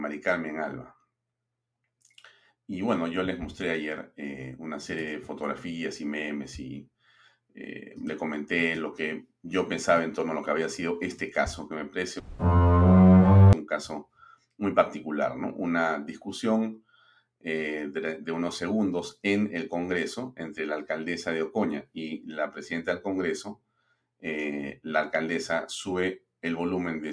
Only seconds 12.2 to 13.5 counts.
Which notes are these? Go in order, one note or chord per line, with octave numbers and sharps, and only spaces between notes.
F2
F#2
G2